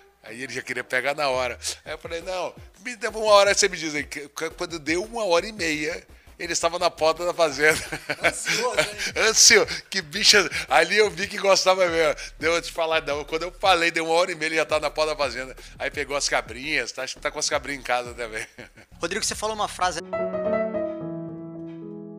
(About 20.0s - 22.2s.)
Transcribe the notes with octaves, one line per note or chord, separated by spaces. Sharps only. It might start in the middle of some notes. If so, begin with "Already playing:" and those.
Already playing: F#3
E5
F#3
D#5
A3 D#5
E5
E4 D#5
E3
E3
E4
G#3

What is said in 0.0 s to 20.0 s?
Aí ele já queria pegar na hora. Aí eu falei: "Não, me deu uma hora, você me diz aí, quando deu uma hora e meia, ele estava na porta da fazenda. Ansioso, hein? Ansioso. Que bicha. Ali eu vi que gostava mesmo. Deu eu te falar, não. Quando eu falei, deu uma hora e meia, ele já estava tá na porta da fazenda. Aí pegou as cabrinhas, tá, tá com as cabrinhas em casa também. Rodrigo, você falou uma frase